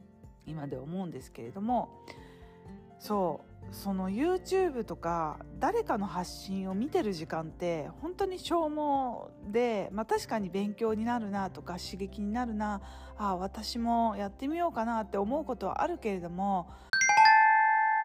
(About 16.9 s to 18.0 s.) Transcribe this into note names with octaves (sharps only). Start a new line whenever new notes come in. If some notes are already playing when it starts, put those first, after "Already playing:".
G6
C7
G#5
A5
A6